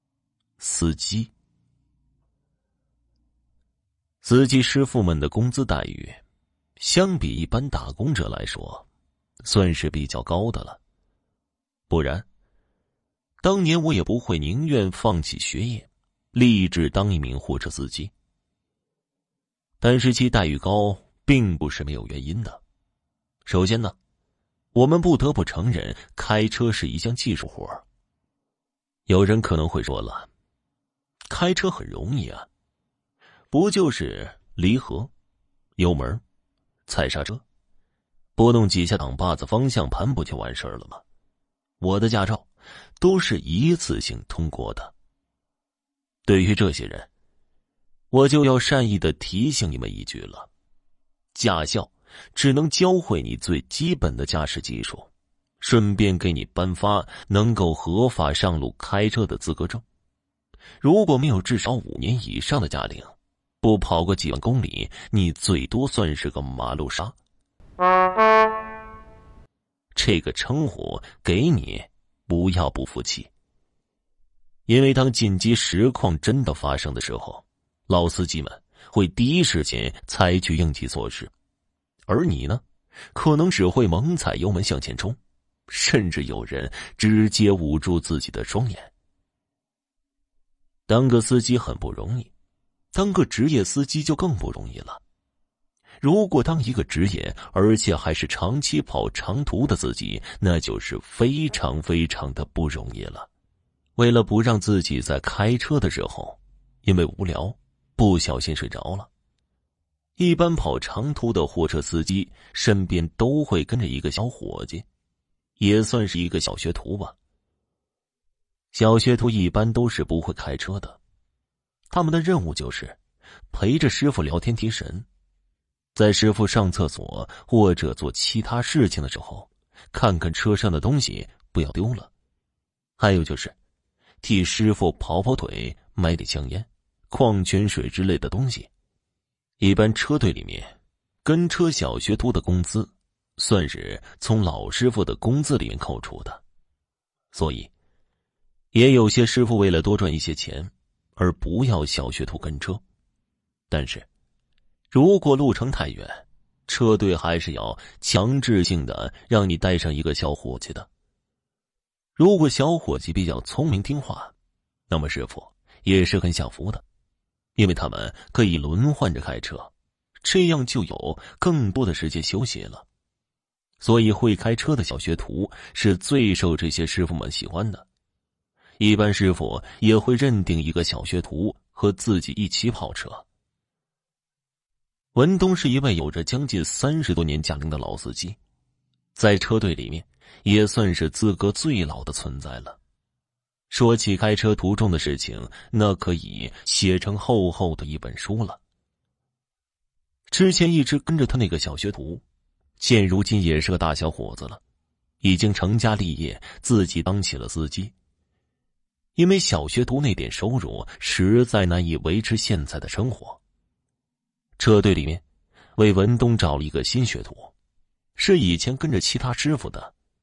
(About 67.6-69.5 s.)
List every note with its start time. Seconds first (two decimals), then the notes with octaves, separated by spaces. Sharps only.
67.80 F#3
68.17 A3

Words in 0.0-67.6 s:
《司机》。司机师傅们的工资待遇，相比一般打工者来说，算是比较高的了。不然，当年我也不会宁愿放弃学业，立志当一名货车司机。但是其待遇高，并不是没有原因的。首先呢。我们不得不承认，开车是一项技术活有人可能会说了，开车很容易啊，不就是离合、油门、踩刹车、拨动几下挡把子、方向盘不就完事了吗？我的驾照都是一次性通过的。对于这些人，我就要善意的提醒你们一句了：驾校。只能教会你最基本的驾驶技术，顺便给你颁发能够合法上路开车的资格证。如果没有至少五年以上的驾龄，不跑个几万公里，你最多算是个马路杀。